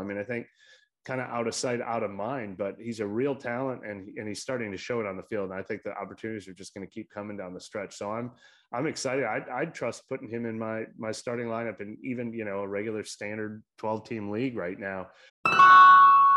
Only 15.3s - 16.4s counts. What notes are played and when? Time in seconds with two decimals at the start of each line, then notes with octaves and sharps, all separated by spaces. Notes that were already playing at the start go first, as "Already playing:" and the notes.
15.45 E6
15.52 F#6
15.59 C#6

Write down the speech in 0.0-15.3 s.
I mean, I think kind of out of sight, out of mind, but he's a real talent and, and he's starting to show it on the field. And I think the opportunities are just going to keep coming down the stretch. So I'm, I'm excited. I'd, I'd trust putting him in my, my starting lineup and even, you know, a regular standard 12 team league right now,